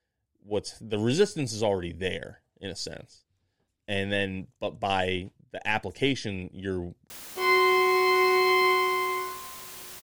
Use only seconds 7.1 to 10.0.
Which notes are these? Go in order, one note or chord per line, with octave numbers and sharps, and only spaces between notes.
F#4 C6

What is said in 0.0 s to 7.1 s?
What's the resistance is already there in a sense. And then but by the application you're